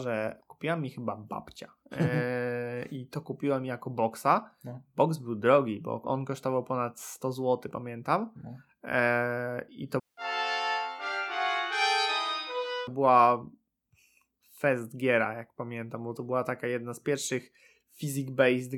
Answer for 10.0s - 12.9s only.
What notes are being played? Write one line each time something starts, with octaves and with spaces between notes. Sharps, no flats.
C4 F#4 A4 F5 A5
D4 G4 F5
F4 F#4 G#4 F#5
G#4 A4 G5
D#4 E4 D#6
B4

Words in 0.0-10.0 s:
że kupiła mi chyba babcia. E, I to kupiła mi jako boksa. No. Boks był drogi, bo on kosztował ponad 100 zł, pamiętam. No. E, I to